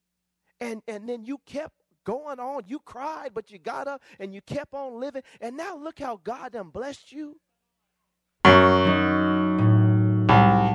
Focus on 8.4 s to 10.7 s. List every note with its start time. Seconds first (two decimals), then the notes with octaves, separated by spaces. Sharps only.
8.45 F#2 F#5 A#5 C#6
8.85 F#3 D#4
9.58 A2
10.29 C2 A5